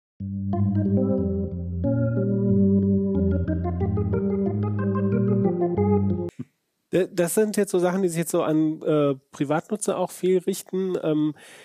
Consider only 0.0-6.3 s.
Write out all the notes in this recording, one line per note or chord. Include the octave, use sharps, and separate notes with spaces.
G2
G#2 F4
D#4
G3
C4
F2
F2
A#2 C#4
G3
G2
G3
F2 C#4
C#4
F2 D#4
F4
G#2 G4
G#4
G3 A#4
G#4
G#2 F4
G#4
G3 C5
C5
A#2 A#4
G#4
F3 G4
F4
G2 G#4
F3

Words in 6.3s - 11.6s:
Das sind jetzt so Sachen, die sich jetzt so an äh, Privatnutzer auch viel richten. Ähm,